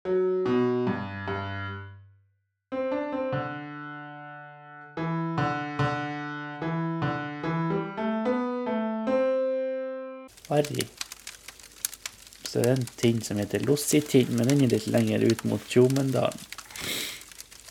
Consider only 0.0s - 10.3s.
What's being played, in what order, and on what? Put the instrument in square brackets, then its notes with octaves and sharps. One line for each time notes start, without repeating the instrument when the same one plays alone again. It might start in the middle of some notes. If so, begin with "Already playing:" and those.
[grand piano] F#3
B2
G2
G2
C4
D4
C4
D3
E3
D3
D3
E3
D3
E3
G3
A3
B3
A3
C4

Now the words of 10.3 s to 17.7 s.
Varje. Så det er en ting som heter Lossitind, men den er litt lenger ut mot Tjomendalen.